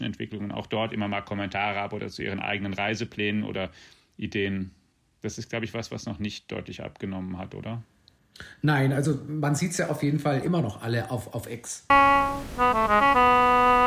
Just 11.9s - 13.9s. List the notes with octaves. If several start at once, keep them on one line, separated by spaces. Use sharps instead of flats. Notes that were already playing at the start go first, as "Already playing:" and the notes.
Already playing: C#4
B3
A3
G#3
C#4
B3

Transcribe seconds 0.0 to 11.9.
Entwicklungen auch dort immer mal Kommentare ab oder zu ihren eigenen Reiseplänen oder Ideen. Das ist, glaube ich, was, was noch nicht deutlich abgenommen hat, oder? Nein, also man sieht es ja auf jeden Fall immer noch alle auf, auf X.